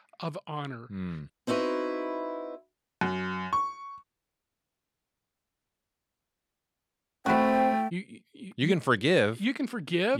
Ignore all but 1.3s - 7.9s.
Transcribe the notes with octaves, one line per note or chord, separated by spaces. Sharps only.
C4 D#4 E4 F#4 B4
F#2
C#6
A3 C4 E4 F#4 G5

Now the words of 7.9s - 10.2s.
You you, you can forgive you can forgive.